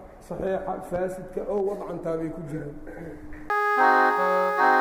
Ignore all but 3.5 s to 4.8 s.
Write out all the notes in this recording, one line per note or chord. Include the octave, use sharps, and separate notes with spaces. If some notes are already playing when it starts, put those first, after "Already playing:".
Already playing: G#4
C4 D#4 F#4
F#3
C4 D#4 F#4